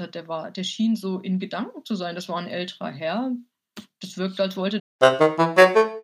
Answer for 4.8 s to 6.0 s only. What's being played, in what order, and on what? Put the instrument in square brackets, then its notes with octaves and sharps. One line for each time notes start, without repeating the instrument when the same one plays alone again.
[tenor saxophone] C3
D#3
E3
F#3
A3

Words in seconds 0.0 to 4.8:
hat. Der war, der schien so in Gedanken zu sein. Das war ein älterer Herr. Das wirkt, als wollte